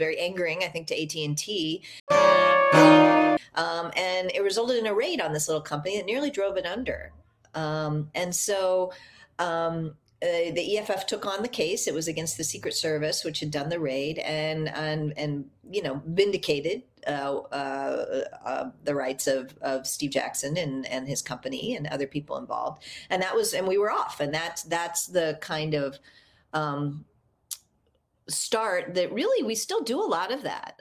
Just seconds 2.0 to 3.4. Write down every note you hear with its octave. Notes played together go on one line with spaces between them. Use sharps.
G#2 F3 C#5 D5
D#3 D#4 F4 B4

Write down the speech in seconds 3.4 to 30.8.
um, and it resulted in a raid on this little company that nearly drove it under. Um, and so um, uh, the EFF took on the case. It was against the Secret Service, which had done the raid and and and you know vindicated uh, uh, uh, the rights of, of Steve Jackson and and his company and other people involved. And that was and we were off. And that's that's the kind of um, start that really we still do a lot of that.